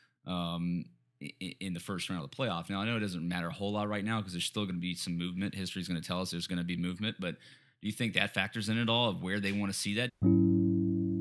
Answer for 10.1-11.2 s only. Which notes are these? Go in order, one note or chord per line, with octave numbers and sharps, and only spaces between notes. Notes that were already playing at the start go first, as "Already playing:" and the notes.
G#2 F#3 C#4 E4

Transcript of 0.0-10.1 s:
um, i- i- in the first round of the playoff. Now I know it doesn't matter a whole lot right now because there's still going to be some movement. History's going to tell us there's going to be movement, but. Do you think that factors in at all of where they want to see that?